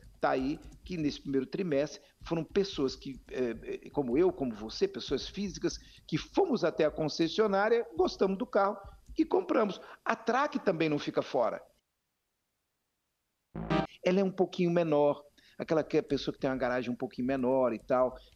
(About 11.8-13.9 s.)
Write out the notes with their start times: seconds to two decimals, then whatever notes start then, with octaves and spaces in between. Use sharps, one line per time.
13.54 A1
13.70 D#3 E3 G3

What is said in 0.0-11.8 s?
Está aí que nesse primeiro trimestre foram pessoas que, é, como eu, como você, pessoas físicas, que fomos até a concessionária, gostamos do carro e compramos. A Track também não fica fora.